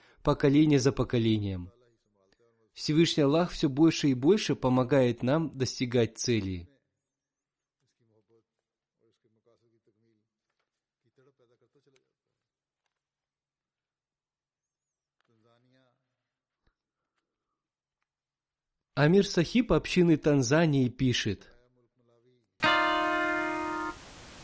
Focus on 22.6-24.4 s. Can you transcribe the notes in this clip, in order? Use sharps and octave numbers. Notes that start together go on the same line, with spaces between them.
D#4 F4 D5